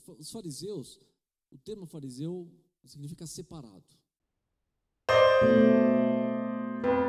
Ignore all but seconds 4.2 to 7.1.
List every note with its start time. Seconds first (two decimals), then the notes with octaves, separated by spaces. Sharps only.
5.09 C5 D5 D#5
5.42 B2 A3
6.84 F2 B4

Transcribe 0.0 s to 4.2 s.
Os fariseus, o termo fariseu significa separado.